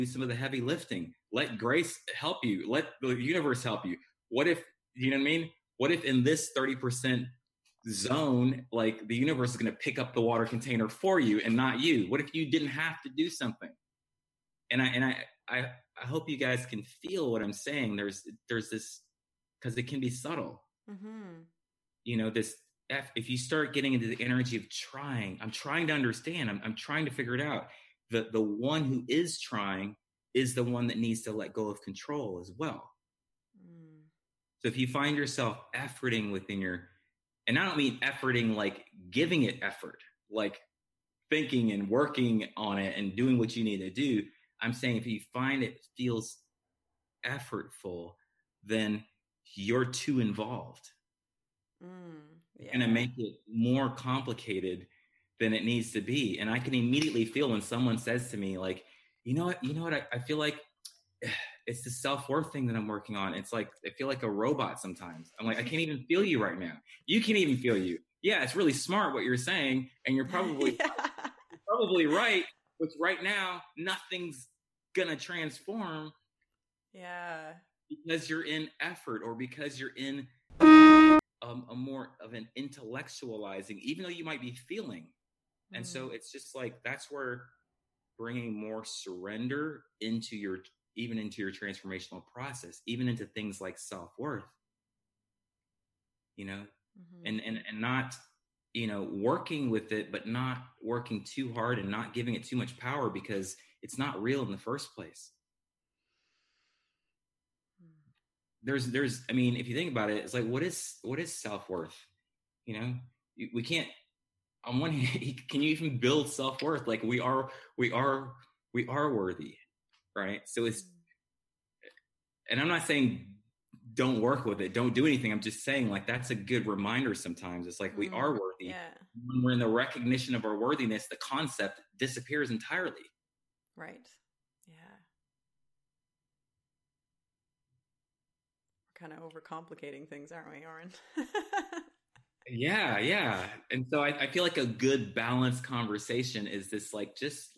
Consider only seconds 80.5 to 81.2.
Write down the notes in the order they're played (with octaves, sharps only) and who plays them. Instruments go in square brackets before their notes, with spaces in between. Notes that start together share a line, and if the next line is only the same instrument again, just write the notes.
[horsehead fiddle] D#4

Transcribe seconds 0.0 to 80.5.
some of the heavy lifting. Let grace help you. Let the universe help you. What if you know what I mean? What if in this 30% zone, like the universe is going to pick up the water container for you and not you? What if you didn't have to do something? And I and I I, I hope you guys can feel what I'm saying. There's there's this because it can be subtle. Mm-hmm. You know, this if you start getting into the energy of trying, I'm trying to understand. I'm, I'm trying to figure it out. The the one who is trying is the one that needs to let go of control as well. Mm. So if you find yourself efforting within your, and I don't mean efforting like giving it effort, like thinking and working on it and doing what you need to do. I'm saying if you find it feels effortful, then you're too involved. Mm, yeah. Going to make it more complicated than it needs to be. And I can immediately feel when someone says to me, like, you know what, you know what, I, I feel like it's the self-worth thing that I'm working on. It's like I feel like a robot sometimes. I'm like, I can't even feel you right now. You can't even feel you. Yeah, it's really smart what you're saying, and you're probably yeah. probably right. But right now, nothing's gonna transform. Yeah. Because you're in effort or because you're in